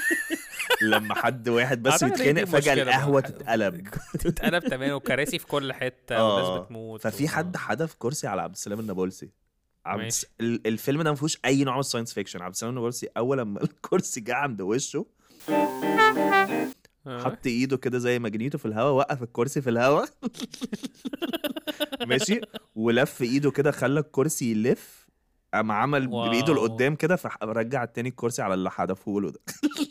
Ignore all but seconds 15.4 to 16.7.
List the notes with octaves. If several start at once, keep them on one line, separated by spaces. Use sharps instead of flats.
D#3 G3 D4
C3
D#3 G3 D4
C3 A4
D#3 G3 D4
C2 G4
C3 D#3 A#3